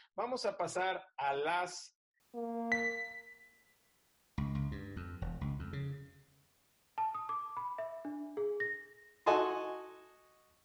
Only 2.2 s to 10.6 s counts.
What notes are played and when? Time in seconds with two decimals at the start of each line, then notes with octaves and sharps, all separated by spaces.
2.35 A#3
2.72 B6
4.38 C#2
4.55 C#2
4.71 G2
4.96 F2
5.22 E1
5.41 C#2
5.59 F2
5.73 C#3
6.98 A5
7.15 D#6
7.29 D6
7.57 B5
7.78 E5
8.05 D4
8.37 G#4
8.60 A#6
9.26 F#4 A4 D#5 G#5 A5 C6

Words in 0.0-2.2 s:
Vamos a pasar a las